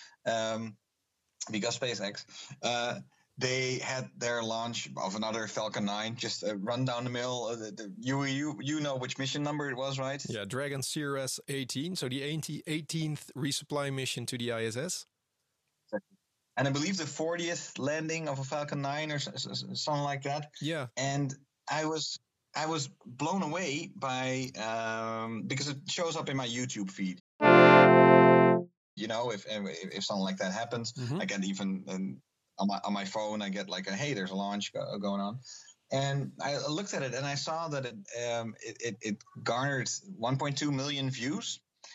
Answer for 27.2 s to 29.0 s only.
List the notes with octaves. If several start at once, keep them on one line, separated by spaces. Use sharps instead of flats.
C3 F3 A3 C4 D4 F4